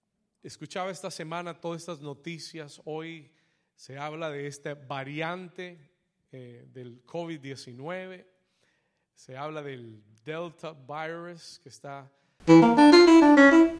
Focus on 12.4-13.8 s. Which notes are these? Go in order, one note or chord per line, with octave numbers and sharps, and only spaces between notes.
E3
A#3
D4
F4
E4
D4
C#4
E4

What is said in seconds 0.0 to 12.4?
escuchaba esta semana todas estas noticias. Hoy se habla de esta variante eh, del COVID-19, se habla del Delta virus que está